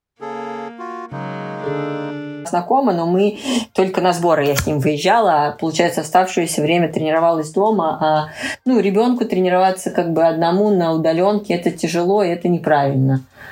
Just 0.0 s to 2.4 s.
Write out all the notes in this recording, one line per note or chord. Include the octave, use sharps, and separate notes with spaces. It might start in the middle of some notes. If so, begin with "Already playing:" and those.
C#3 A#3 G#4 A4
F4 F#4
C#3 F#3 G#3 A#3 D#4
D3 D4 G#4 A4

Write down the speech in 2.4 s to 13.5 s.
знакома, но мы только на сборы я с ним выезжала, а получается оставшееся время тренировалась дома. А, ну, ребенку тренироваться как бы одному на удаленке это тяжело и это неправильно.